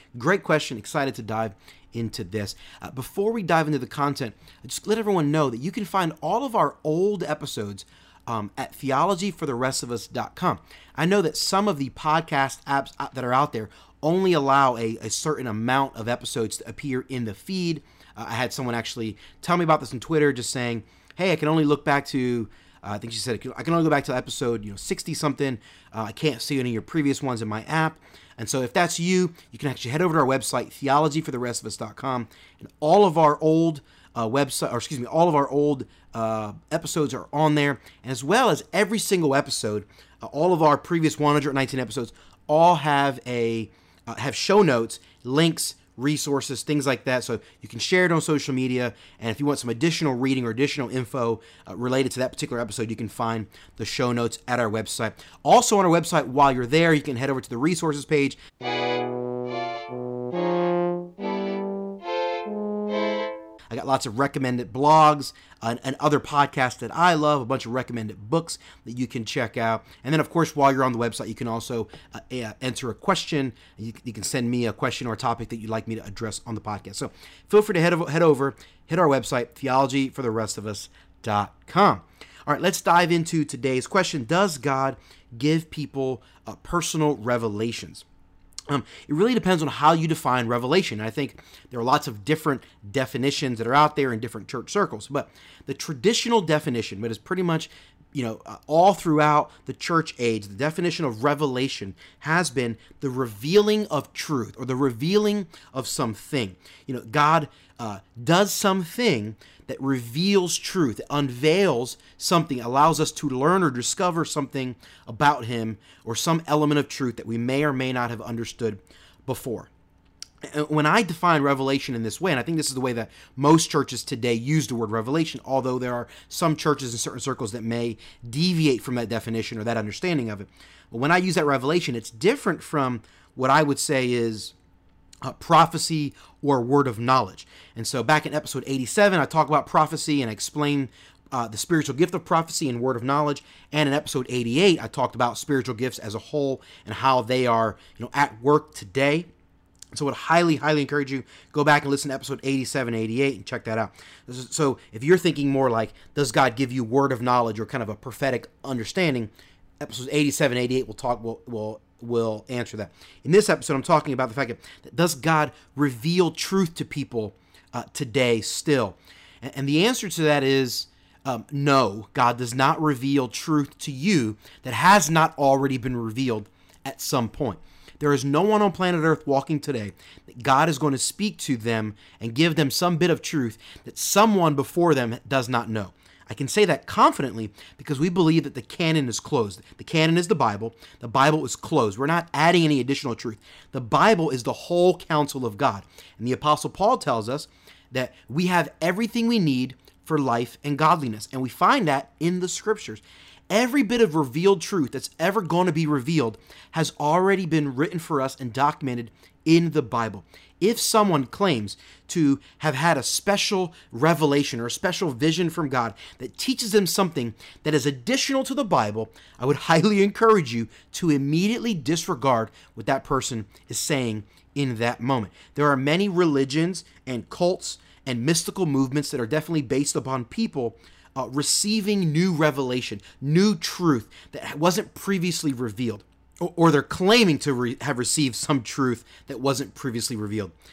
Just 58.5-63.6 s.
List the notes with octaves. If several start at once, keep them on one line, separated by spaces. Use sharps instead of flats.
B2 E4 G#4 B4 D5 F#5
F4 A4 D5
B2
F3 D#4 G#4 C#5
G3 B3 E4 A4 D5
F4 A4 C5
G#3
E4 A4 C5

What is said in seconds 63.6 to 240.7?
I got lots of recommended blogs and, and other podcasts that I love, a bunch of recommended books that you can check out. And then, of course, while you're on the website, you can also uh, uh, enter a question. You, you, can send me a question or a topic that you'd like me to address on the podcast. So feel free to head, over, head over, hit our website, Theology for the Rest of Us all right, let's dive into today's question Does God give people uh, personal revelations? Um, it really depends on how you define revelation. I think there are lots of different definitions that are out there in different church circles, but the traditional definition, but is pretty much you know, uh, all throughout the church age, the definition of revelation has been the revealing of truth or the revealing of something. You know, God uh, does something that reveals truth, unveils something, allows us to learn or discover something about Him or some element of truth that we may or may not have understood before when I define revelation in this way, and I think this is the way that most churches today use the word revelation, although there are some churches in certain circles that may deviate from that definition or that understanding of it. But when I use that revelation, it's different from what I would say is uh, prophecy or word of knowledge. And so back in episode 87, I talk about prophecy and I explain uh, the spiritual gift of prophecy and word of knowledge. And in episode 88, I talked about spiritual gifts as a whole and how they are, you know, at work today so I would highly, highly encourage you go back and listen to episode 87, 88 and check that out. So if you're thinking more like, does God give you word of knowledge or kind of a prophetic understanding, episodes 87, 88 will talk, will, will, will answer that. In this episode, I'm talking about the fact that does God reveal truth to people uh, today still? And, and, the answer to that is um, no, God does not reveal truth to you that has not already been revealed at some point. There is no one on planet Earth walking today that God is going to speak to them and give them some bit of truth that someone before them does not know. I can say that confidently because we believe that the canon is closed. The canon is the Bible. The Bible is closed. We're not adding any additional truth. The Bible is the whole counsel of God. And the Apostle Paul tells us that we have everything we need for life and godliness. And we find that in the scriptures. Every bit of revealed truth that's ever going to be revealed has already been written for us and documented in the Bible. If someone claims to have had a special revelation or a special vision from God that teaches them something that is additional to the Bible, I would highly encourage you to immediately disregard what that person is saying in that moment. There are many religions and cults and mystical movements that are definitely based upon people uh, receiving new revelation, new truth that wasn't previously revealed, or, or they're claiming to re- have received some truth that wasn't previously revealed.